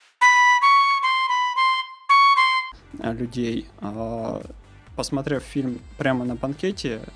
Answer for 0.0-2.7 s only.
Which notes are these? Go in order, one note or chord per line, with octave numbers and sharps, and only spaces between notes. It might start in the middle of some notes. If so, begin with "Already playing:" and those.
B5
C#6
C6
B5
C6
C#6
C6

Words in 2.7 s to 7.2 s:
э, людей. А, посмотрев фильм прямо на банкете,